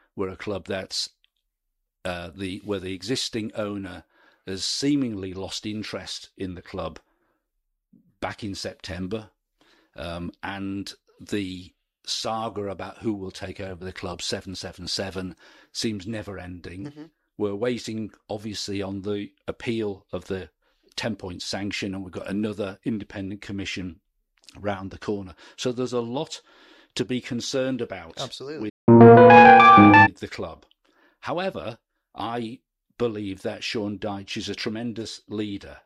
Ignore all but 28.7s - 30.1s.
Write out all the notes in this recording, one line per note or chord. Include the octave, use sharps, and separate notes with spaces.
A#2
A#3
B4
G#5
G5
D6
G#2
A5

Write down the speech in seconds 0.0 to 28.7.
We're a club that's uh, the where the existing owner has seemingly lost interest in the club back in September, um, and the saga about who will take over the club 777 seems never ending. Mm-hmm. We're waiting, obviously, on the appeal of the 10 point sanction, and we've got another independent commission round the corner. So there's a lot to be concerned about Absolutely.